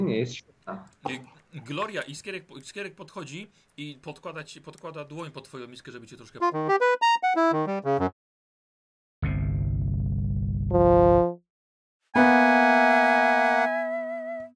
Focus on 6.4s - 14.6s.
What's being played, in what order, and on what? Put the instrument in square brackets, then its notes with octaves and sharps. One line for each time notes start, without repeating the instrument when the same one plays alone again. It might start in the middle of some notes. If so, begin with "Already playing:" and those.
[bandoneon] F4
D#3
G4
B4
A#5
F#5
E4
D#3
G3
C#3
F#2
[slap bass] G1 C2 C3
[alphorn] F3
[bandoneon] A#3 F#5 [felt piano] B3 [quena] E5 [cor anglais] G#5